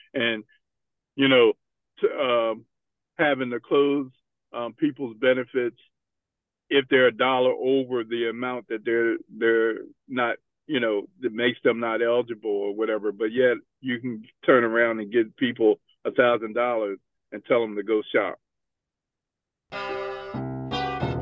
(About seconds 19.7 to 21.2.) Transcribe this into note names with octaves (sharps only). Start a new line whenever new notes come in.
C3 G3
G4
C2
C#2 F#4 G4 B4
E1 C#2 F3 A#3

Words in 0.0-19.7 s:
and you know, to, um, having to close um, people's benefits if they're a dollar over the amount that they're they're not you know that makes them not eligible or whatever but yet you can turn around and get people a thousand dollars and tell them to go shop.